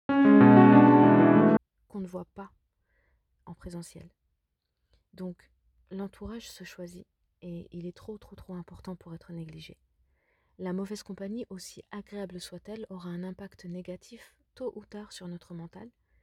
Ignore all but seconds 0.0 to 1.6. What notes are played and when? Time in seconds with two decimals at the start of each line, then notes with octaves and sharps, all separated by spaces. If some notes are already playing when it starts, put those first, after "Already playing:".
0.09 C#4
0.25 G#3
0.41 B2
0.57 F#4
0.72 D4
0.88 G#3
1.03 E3
1.19 E3
1.35 A3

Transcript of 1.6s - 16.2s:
qu'on ne voit pas en présentiel. Donc l'entourage se choisit et il est trop trop trop important pour être négligé. La mauvaise compagnie, aussi agréable soit-elle, aura un impact négatif tôt ou tard sur notre mental